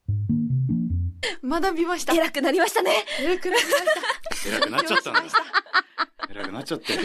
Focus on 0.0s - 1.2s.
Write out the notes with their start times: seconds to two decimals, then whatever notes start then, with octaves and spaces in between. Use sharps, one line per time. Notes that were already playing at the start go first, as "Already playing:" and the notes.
0.08 G#2
0.29 D#3 A#3 D4
0.50 C3
0.69 F3 A#3 D4
0.90 F2